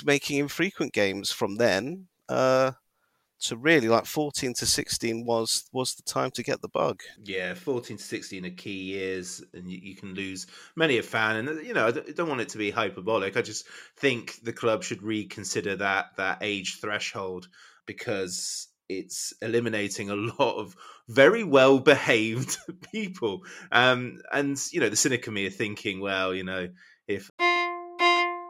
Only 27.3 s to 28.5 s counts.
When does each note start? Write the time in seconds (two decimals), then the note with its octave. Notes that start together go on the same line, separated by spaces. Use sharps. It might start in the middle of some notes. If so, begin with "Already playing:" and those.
27.40 F4
28.00 F4